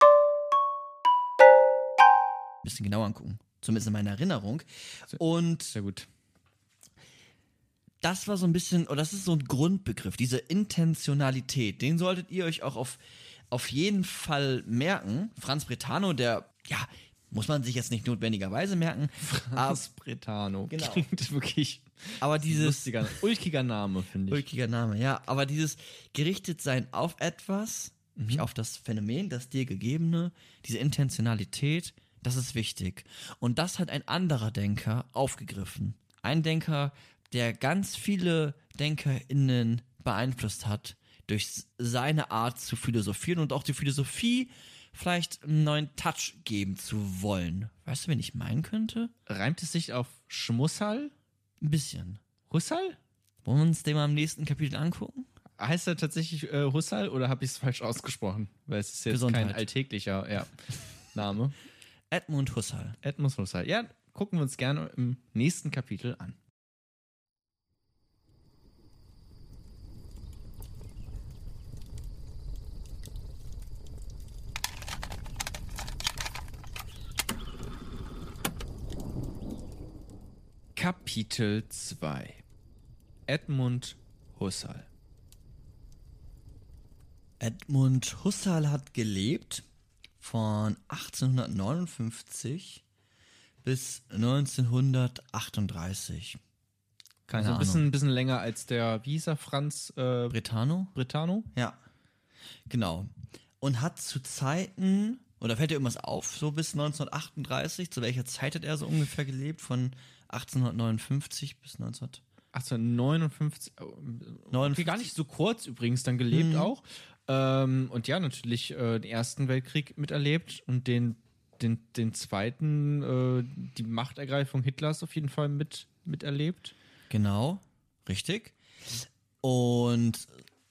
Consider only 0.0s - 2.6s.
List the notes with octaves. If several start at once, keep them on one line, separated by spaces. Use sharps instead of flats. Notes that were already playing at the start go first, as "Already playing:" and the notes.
D5 C6 D6
C#6
B5
C5 D5 G#5 A#5 F#6 B6
G5 G#5 A#5 C6 G6